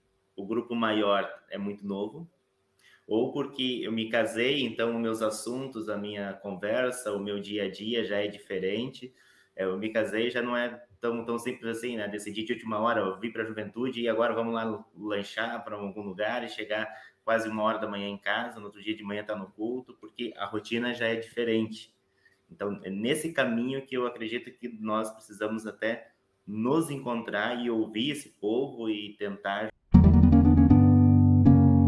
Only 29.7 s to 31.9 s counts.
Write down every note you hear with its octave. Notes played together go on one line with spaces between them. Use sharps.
E2 D3 F#3 A#3
E3 G3
F#3 A#3
G3 B3
A#3 C#4
B3 D4
A#3 C#4
G2 D3 B3 D4
F#2 C#3 A#3 C#4